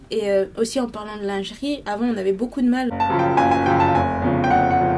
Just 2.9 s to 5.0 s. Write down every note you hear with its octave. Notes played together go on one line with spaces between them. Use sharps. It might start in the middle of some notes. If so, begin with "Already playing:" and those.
Already playing: F#1
A5
F#2 C#3 F3
G5
F#1 G#5
G#5
F#2 C#3 F3 G5
A5
F1 G#5
E2 C#3 F3
G5
F1 F#5
F#5
C#3 F3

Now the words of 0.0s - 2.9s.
Et euh, aussi en parlant de lingerie, avant on avait beaucoup de mal.